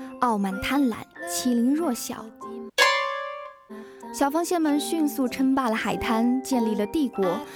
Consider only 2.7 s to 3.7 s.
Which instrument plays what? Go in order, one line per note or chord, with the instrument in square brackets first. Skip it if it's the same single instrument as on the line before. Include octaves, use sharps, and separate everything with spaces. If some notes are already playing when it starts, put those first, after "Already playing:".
[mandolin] C#5 D5 A5 C6